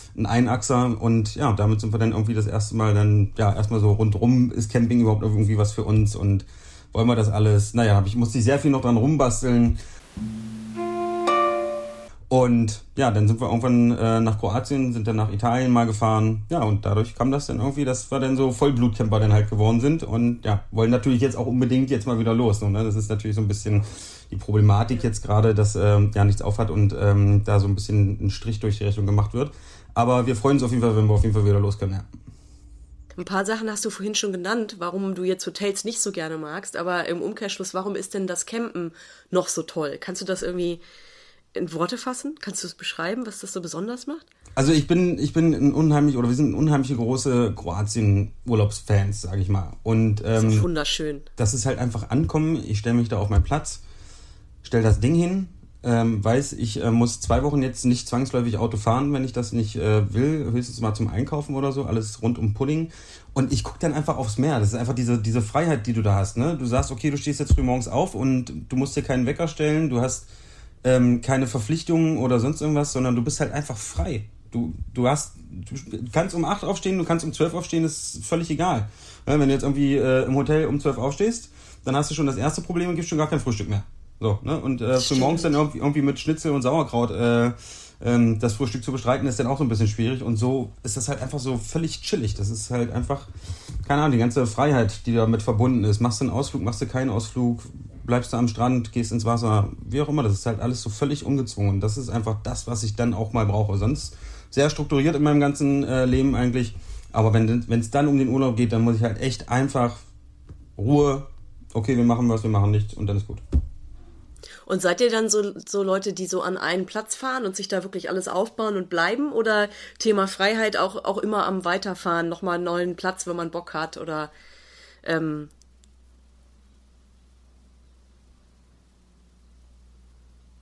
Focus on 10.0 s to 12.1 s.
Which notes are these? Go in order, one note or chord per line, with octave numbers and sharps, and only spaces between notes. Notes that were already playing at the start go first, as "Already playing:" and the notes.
A#2 A3
F4
F#4 D5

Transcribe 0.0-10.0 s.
Ein Einachser. Und ja, damit sind wir dann irgendwie das erste Mal dann, ja, erstmal so rundrum, ist Camping überhaupt irgendwie was für uns und wollen wir das alles? Naja, ich musste ich sehr viel noch dran rumbasteln.